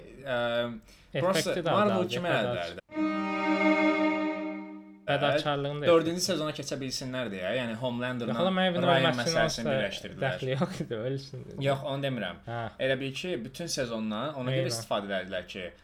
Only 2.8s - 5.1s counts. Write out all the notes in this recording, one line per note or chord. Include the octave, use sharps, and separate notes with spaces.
G3 D#4